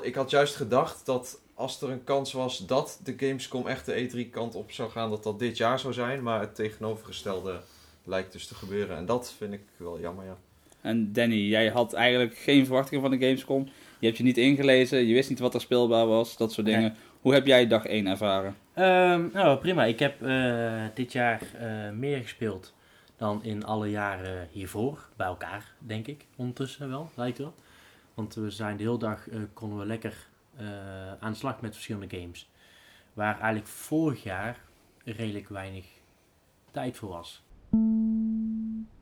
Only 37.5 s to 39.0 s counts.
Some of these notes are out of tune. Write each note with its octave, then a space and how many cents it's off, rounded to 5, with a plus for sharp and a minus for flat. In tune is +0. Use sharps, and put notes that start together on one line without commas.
A3 +10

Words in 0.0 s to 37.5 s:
Ik had juist gedacht dat als er een kans was dat de Gamescom echt de E3 kant op zou gaan, dat dat dit jaar zou zijn. Maar het tegenovergestelde lijkt dus te gebeuren. En dat vind ik wel jammer, ja. En Danny, jij had eigenlijk geen verwachtingen van de Gamescom. Je hebt je niet ingelezen, je wist niet wat er speelbaar was, dat soort dingen. Hoe heb jij dag 1 ervaren? Ehm, nou, prima. Ik heb eh, dit jaar eh, meer gespeeld dan in alle jaren hiervoor. Bij elkaar, denk ik. Ondertussen wel, lijkt wel. Want we zijn de hele dag, eh, konden we lekker aan de slag met verschillende games. Waar eigenlijk vorig jaar redelijk weinig tijd voor was.